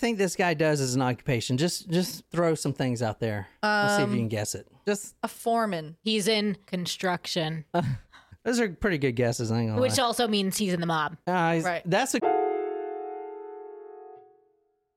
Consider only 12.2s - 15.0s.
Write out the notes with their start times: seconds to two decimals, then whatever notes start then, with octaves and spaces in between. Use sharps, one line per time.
12.21 E4 F#4 G#4 A4 F5 F#5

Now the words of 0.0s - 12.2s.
think this guy does as an occupation? Just, just throw some things out there. Let's see if you can guess it. Just A foreman. He's in construction, those are pretty good guesses. I ain't gonna which lie. also means he's in the mob. Uh, he's- Right. That's a